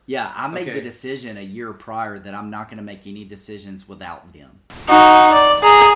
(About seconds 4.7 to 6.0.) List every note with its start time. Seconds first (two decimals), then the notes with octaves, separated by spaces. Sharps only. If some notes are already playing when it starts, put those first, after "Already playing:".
4.88 D#4 F#4
5.32 D5
5.63 G#4 A#5